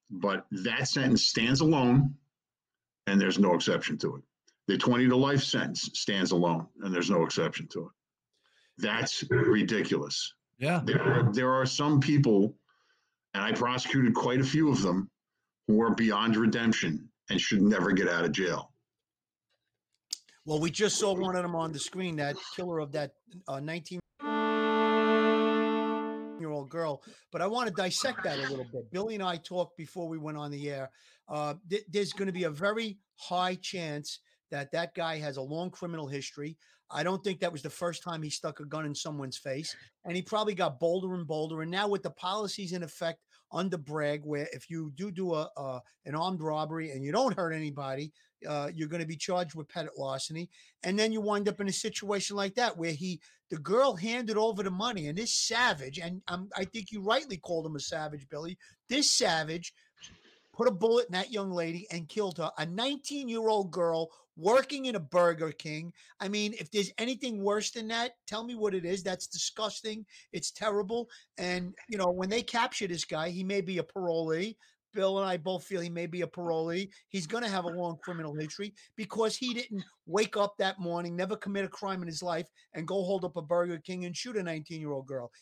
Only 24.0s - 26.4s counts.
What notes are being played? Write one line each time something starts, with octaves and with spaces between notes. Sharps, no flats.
A3 D4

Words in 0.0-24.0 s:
But that sentence stands alone, and there's no exception to it. The 20 to life sentence stands alone, and there's no exception to it. That's ridiculous. Yeah. There are, there are some people, and I prosecuted quite a few of them, who are beyond redemption and should never get out of jail. Well, we just saw one of them on the screen, that killer of that 19